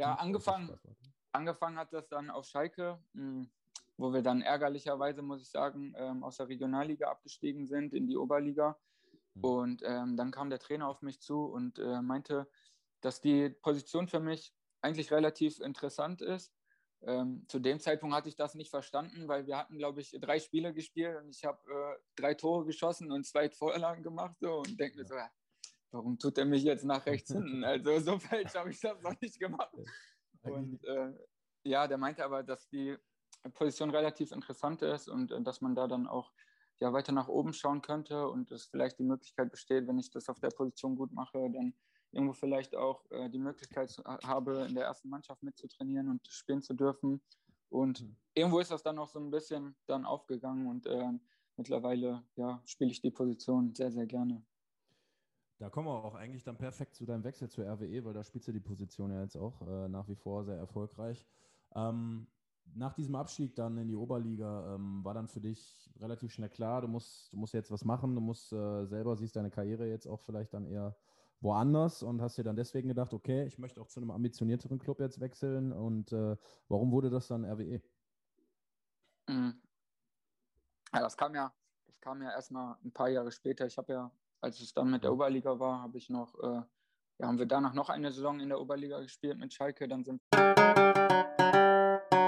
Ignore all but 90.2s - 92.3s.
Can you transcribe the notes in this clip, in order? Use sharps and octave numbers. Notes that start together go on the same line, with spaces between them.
G#3
G3
F#3 G#3
G3
G3
F#3
F#3
G3
F#3